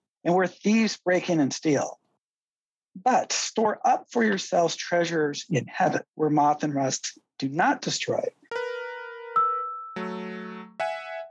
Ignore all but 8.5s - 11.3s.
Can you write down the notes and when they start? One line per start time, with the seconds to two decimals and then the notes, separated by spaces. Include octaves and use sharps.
8.51 A#4 B4
9.36 E6
9.96 F#3 A3
10.80 E5 F#5 G#5